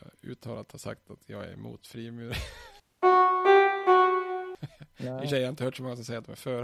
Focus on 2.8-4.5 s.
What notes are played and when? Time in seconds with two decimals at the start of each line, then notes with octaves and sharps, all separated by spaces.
3.03 F#4
3.45 G4
3.87 F#4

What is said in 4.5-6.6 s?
I och sig har jag inte hört så många som säger att de är för